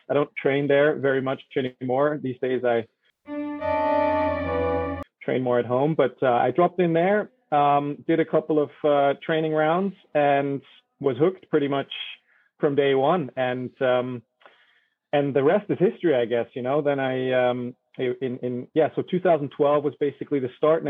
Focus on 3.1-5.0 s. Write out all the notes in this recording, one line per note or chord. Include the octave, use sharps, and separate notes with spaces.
D4
F2 C#4 D4 D5 D#5
E3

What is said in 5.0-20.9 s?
train more at home. But uh, I dropped in there, um, did a couple of uh, training rounds, and was hooked pretty much from day one. And um, and the rest is history, I guess. You know, then I um, in in yeah, so 2012 was basically the start, and